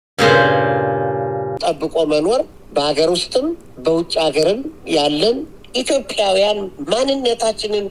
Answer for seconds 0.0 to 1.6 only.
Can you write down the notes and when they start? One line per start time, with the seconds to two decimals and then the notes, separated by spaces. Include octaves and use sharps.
0.18 G2 A#2 C#3 C5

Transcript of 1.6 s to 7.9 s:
ጠብቆ መኖር በሀገር ውስጥም በውጭ ሀገርም ያለን ኢትዮጵያውያን ማንነታችንን